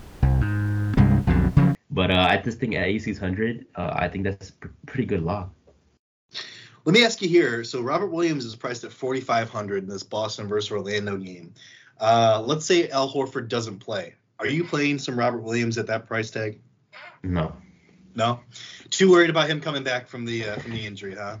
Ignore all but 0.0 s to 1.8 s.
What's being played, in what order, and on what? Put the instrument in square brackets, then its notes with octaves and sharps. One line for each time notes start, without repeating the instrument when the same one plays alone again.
[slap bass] C2
G#2
C2 G2 C3 G#3
B1 F2 B2 D3
C#3 F3 F#3